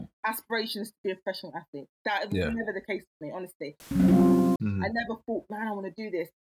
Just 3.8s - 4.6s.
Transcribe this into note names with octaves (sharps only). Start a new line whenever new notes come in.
F#3 G3 C4 C#4 F4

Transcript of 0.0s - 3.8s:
aspirations to be a professional athlete. That was yeah. never the case for me, honestly.